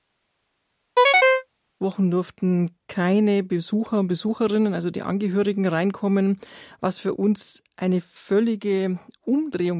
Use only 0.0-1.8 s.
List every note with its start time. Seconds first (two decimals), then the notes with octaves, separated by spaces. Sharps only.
0.97 B4
1.05 C#5
1.13 F#5
1.22 C5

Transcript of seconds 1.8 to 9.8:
Wochen, durften keine Besucher und Besucherinnen, also die Angehörigen, reinkommen, was für uns eine völlige Umdrehung